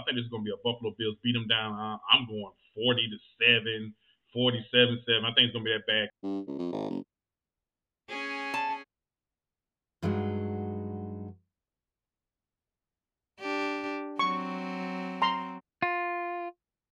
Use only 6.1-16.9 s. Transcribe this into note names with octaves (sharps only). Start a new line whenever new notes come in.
G2
C#2
F2
G#1
F#1
C#4 G#4
A5
G2 F#3 G#3 D#4 E4 F#4
D4 G4
F#3 C4 C#6
A#5 C6
F4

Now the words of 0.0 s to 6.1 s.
I think this is going to be a Buffalo Bills beat them down. Uh, I'm going 40 to 7, 47 7. I think it's going to be that bad.